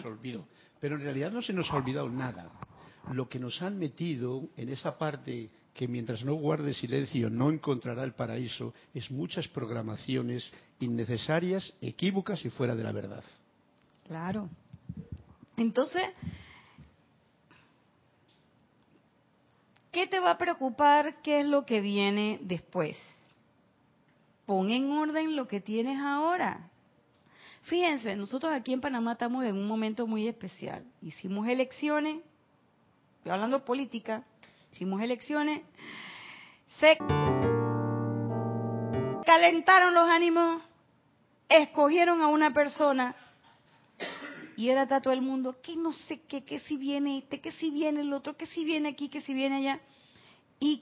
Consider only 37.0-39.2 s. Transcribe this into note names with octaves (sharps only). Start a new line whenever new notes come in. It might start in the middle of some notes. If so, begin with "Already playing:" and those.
Already playing: A2 G3 D4 F#4 A4
D3
C3
A#2
F#3 A3 D#4 G4
C3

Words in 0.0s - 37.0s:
olvidó. Pero en realidad no se nos ha olvidado nada. Lo que nos han metido en esa parte que mientras no guarde silencio no encontrará el paraíso es muchas programaciones innecesarias, equívocas y fuera de la verdad. Claro. Entonces, ¿Qué te va a preocupar? ¿Qué es lo que viene después? Pon en orden lo que tienes ahora. Fíjense, nosotros aquí en Panamá estamos en un momento muy especial. Hicimos elecciones, estoy hablando política, hicimos elecciones, se